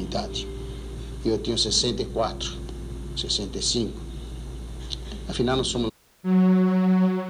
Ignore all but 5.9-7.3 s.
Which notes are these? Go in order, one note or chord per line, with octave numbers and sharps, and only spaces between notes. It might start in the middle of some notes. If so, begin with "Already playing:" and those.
F#3